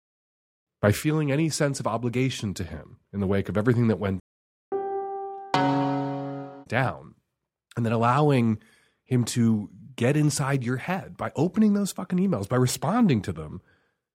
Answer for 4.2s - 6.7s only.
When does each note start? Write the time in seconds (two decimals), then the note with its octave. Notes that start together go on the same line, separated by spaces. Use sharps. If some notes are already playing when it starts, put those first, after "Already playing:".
4.72 G4
5.54 C#3 F#3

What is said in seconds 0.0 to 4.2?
By feeling any sense of obligation to him in the wake of everything that went